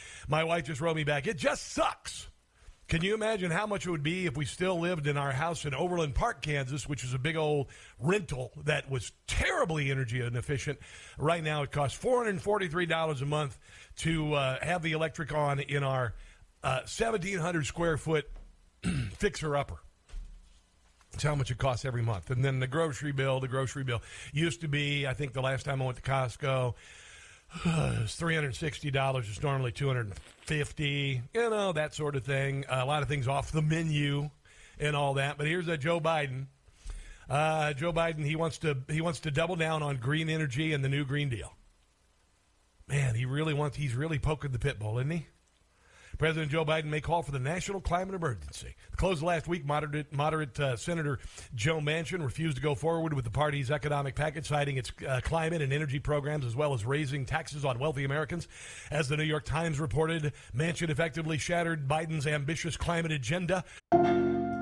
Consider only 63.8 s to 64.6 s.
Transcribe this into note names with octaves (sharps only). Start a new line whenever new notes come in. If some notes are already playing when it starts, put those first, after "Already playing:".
F#1 F4 F5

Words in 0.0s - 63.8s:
my wife just wrote me back. It just sucks. Can you imagine how much it would be if we still lived in our house in Overland Park, Kansas, which is a big old rental that was terribly energy inefficient? Right now, it costs $443 a month to uh, have the electric on in our uh, 1,700 square foot fixer upper. It's how much it costs every month. And then the grocery bill, the grocery bill used to be, I think the last time I went to Costco, it's three hundred sixty dollars. It's normally two hundred fifty. You know that sort of thing. Uh, a lot of things off the menu and all that. But here's a Joe Biden. Uh, Joe Biden he wants to he wants to double down on green energy and the new Green Deal. Man, he really wants, he's really poking the pit bull, isn't he? President Joe Biden may call for the national climate emergency. The close of last week, moderate, moderate uh, Senator Joe Manchin refused to go forward with the party's economic package, citing its uh, climate and energy programs as well as raising taxes on wealthy Americans. As the New York Times reported, Manchin effectively shattered Biden's ambitious climate agenda,